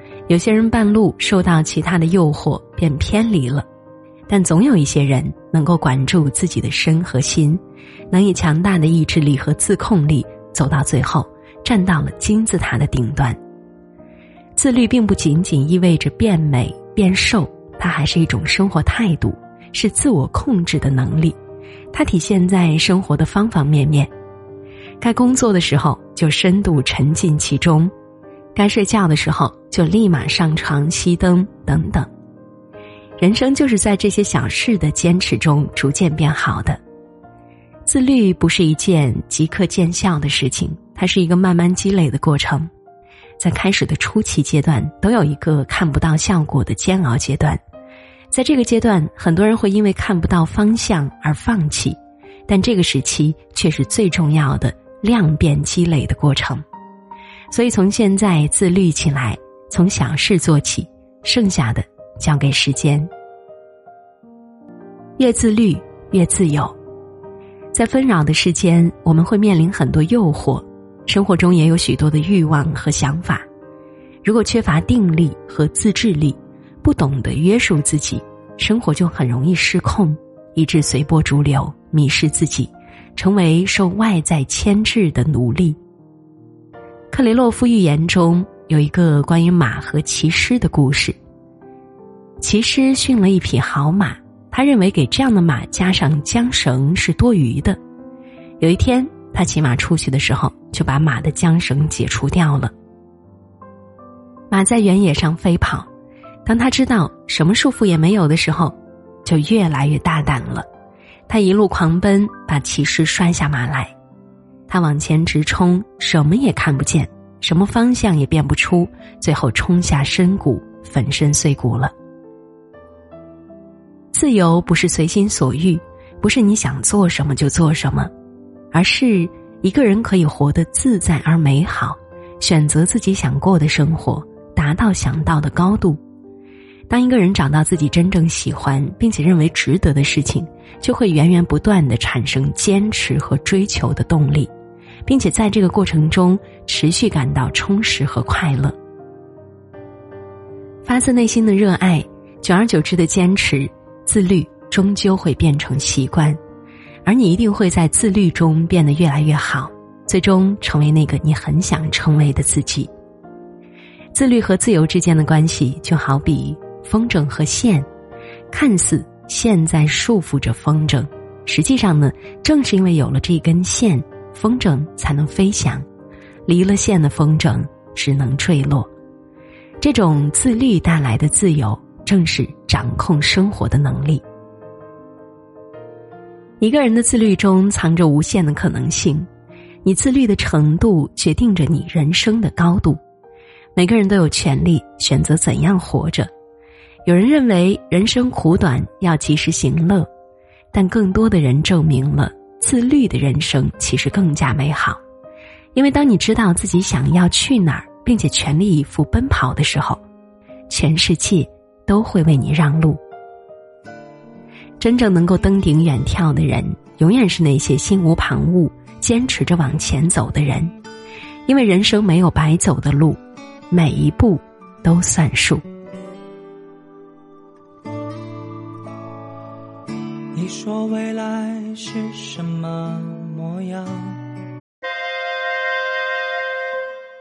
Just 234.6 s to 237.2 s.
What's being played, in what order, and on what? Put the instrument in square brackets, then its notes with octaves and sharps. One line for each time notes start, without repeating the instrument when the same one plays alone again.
[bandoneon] C5 [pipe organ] D#5 F5